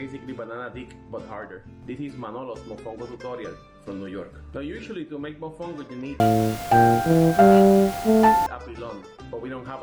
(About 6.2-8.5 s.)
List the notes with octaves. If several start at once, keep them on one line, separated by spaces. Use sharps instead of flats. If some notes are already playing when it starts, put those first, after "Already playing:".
Already playing: A2 F5
A#2 G5
E3
G3 F5
A3
A5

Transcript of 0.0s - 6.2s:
basically banana dick but harder. This is Manolo's mofongo tutorial from New York. Now usually to make mofongo you need